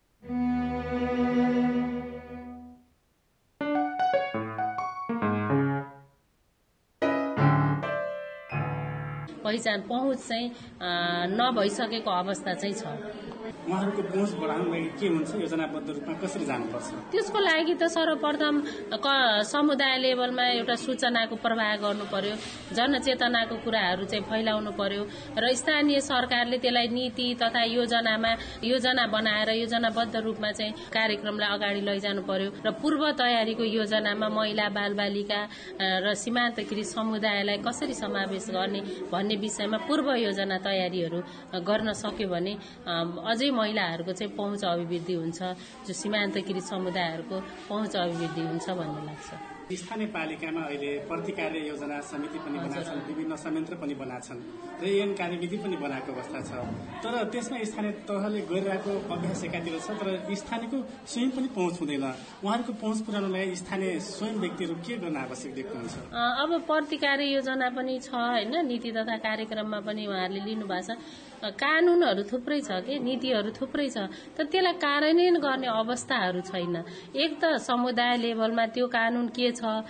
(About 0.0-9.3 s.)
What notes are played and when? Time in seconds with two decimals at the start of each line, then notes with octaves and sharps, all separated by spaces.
0.23 D#2 B3
3.61 D4
3.75 F#5
3.99 F#5
4.14 C#5
4.34 A2
4.58 F#5
4.78 C#6
5.09 A#3
5.22 G#2
5.50 C#3
7.02 C#4 E4 B4 D#5
7.37 D1 D3 C#4 E4 G5
7.83 C5 D5 E5
8.49 A1 D2 D#7